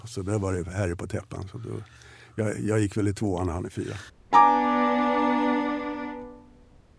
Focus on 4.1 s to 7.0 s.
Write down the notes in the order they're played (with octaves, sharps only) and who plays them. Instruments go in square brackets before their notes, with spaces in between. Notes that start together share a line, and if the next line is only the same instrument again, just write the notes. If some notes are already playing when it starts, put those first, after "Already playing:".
[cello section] B3 D4 [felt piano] G#5 A#5 D6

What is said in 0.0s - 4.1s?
Så där var det Herre på täppan. Så då, jag, jag gick väl i tvåan och han i fyran.